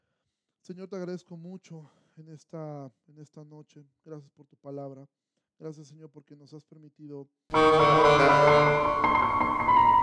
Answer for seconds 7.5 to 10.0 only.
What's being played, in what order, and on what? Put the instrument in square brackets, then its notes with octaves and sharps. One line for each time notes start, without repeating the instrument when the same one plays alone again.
[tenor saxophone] D#3 [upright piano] C#6
[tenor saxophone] D#3
[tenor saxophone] D3 [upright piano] C#6
[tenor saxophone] D#3
[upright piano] B5
[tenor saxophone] D3 [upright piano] C6
[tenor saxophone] C#3
[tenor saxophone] D3 [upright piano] B5
[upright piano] C6
C6
C#6
C6
C6
C#6
C6
C6
B5
A#5
B5